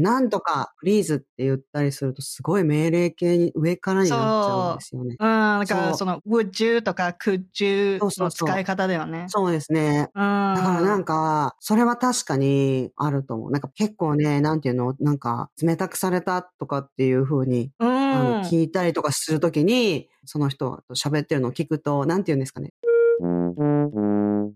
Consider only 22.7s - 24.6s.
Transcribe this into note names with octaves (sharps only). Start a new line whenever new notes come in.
A#4
F2
D3
G#2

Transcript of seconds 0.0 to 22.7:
なんとか、プリーズって言ったりすると、すごい命令系に上からになっちゃうんですよね。うん、だからその、would you とか could you の使い方だよね。そうですね。うん。だからなんか、それは確かにあると思う。なんか結構ね、なんていうの、なんか、冷たくされたとかっていう風に、うん。あの、聞いたりとかするときに、その人と喋ってるのを聞くと、なんて言うんですかね。